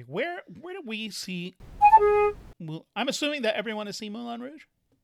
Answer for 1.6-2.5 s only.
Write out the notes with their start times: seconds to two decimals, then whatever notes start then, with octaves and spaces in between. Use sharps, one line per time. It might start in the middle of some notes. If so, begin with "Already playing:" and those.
1.81 G#5
1.90 A5
1.99 G#4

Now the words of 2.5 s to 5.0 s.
Moul- I'm assuming that everyone has seen Moulin Rouge.